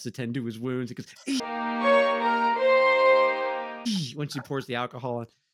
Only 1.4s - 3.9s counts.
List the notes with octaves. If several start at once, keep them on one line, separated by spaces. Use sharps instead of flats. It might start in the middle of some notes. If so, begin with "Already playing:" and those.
Already playing: A#3 D#4 G4
C#5 C#6
A#4 A#5
A#3 D#4 G4 C5 C6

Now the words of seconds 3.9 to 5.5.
when she pours the alcohol on.